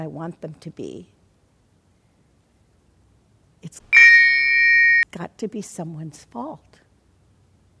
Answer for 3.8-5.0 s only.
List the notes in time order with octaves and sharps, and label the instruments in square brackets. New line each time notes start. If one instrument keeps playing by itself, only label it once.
[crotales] A#6 C#7 D7